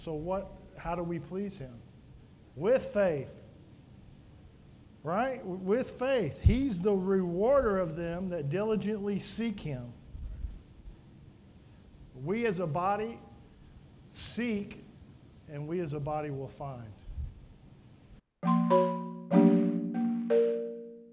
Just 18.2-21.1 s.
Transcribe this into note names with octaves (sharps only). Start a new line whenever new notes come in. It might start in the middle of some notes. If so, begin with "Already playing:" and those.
F3 A#3 C6
F#4 C#5 B5
F3 F#3 A3 A#3 D4 G4
A#3
A#4 D5